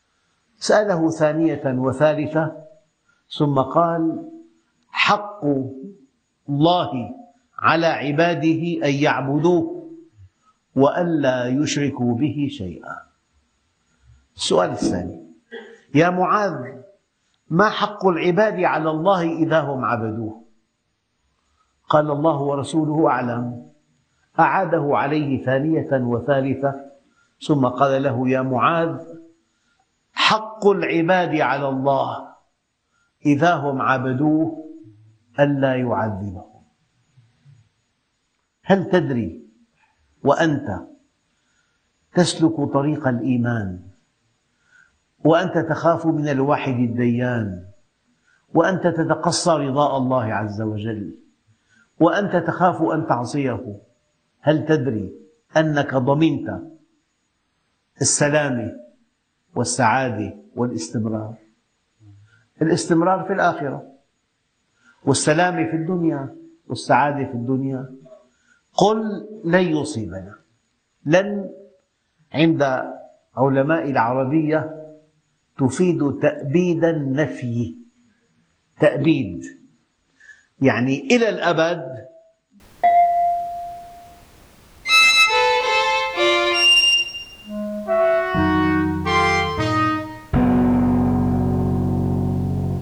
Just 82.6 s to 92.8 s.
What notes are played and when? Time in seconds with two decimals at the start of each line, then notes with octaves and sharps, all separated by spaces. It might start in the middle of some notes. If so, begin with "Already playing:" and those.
82.84 F5
84.87 E6 C7
85.28 A4 B4
85.62 A4 C5
86.14 F4 D5
86.53 F7
87.42 G#3
87.87 F#4 E5
88.34 F2 D#3 F#3 D#4
89.05 F4 G4 A4 C6
89.57 G2 A#2 D#4
90.33 F#1 B2 B3